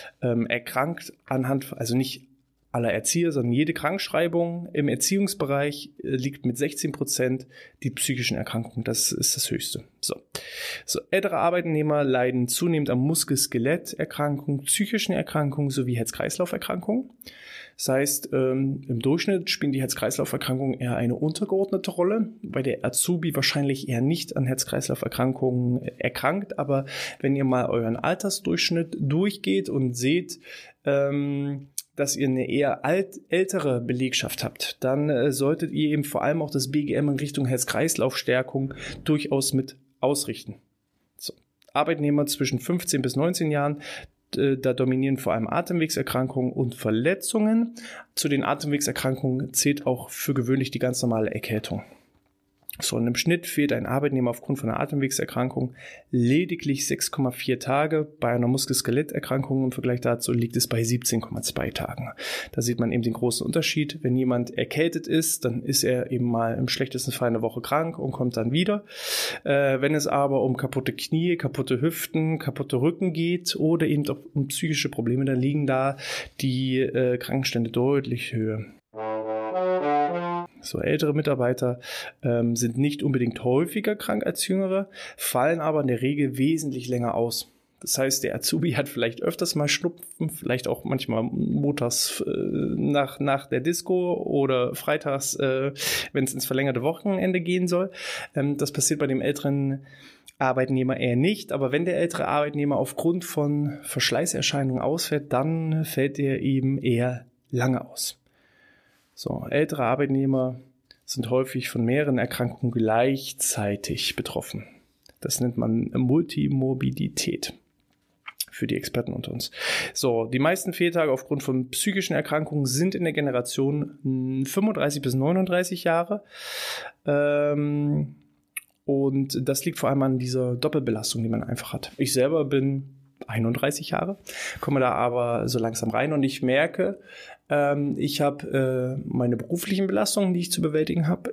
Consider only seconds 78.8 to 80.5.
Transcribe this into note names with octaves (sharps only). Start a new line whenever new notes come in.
A2
A2
F#3
D3
F3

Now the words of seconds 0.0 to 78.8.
ähm, erkrankt anhand, also nicht aller Erzieher, sondern jede Krankschreibung im Erziehungsbereich äh, liegt mit 16 Prozent die psychischen Erkrankungen. Das ist das Höchste. So. so. Ältere Arbeitnehmer leiden zunehmend an Muskel-Skelett-Erkrankungen, psychischen Erkrankungen sowie Herz-Kreislauf-Erkrankungen. Das heißt, ähm, im Durchschnitt spielen die Herz-Kreislauf-Erkrankungen eher eine untergeordnete Rolle, bei der Azubi wahrscheinlich eher nicht an Herz-Kreislauf-Erkrankungen erkrankt. Aber wenn ihr mal euren Altersdurchschnitt durchgeht und seht, ähm, dass ihr eine eher alt, ältere Belegschaft habt, dann äh, solltet ihr eben vor allem auch das BGM in Richtung Herz-Kreislauf-Stärkung durchaus mit ausrichten. So. Arbeitnehmer zwischen 15 bis 19 Jahren, äh, da dominieren vor allem Atemwegserkrankungen und Verletzungen. Zu den Atemwegserkrankungen zählt auch für gewöhnlich die ganz normale Erkältung. So, und im Schnitt fehlt ein Arbeitnehmer aufgrund von einer Atemwegserkrankung lediglich 6,4 Tage. Bei einer Muskel-Skeletterkrankung im Vergleich dazu liegt es bei 17,2 Tagen. Da sieht man eben den großen Unterschied. Wenn jemand erkältet ist, dann ist er eben mal im schlechtesten Fall eine Woche krank und kommt dann wieder. Äh, wenn es aber um kaputte Knie, kaputte Hüften, kaputte Rücken geht oder eben um psychische Probleme, dann liegen da die äh, Krankenstände deutlich höher.